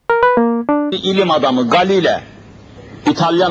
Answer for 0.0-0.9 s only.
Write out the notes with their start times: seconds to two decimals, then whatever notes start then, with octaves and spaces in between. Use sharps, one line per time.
0.10 A#4
0.23 B4
0.37 A#3
0.69 D4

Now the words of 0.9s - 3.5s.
ilim adamı Galile. İtalyan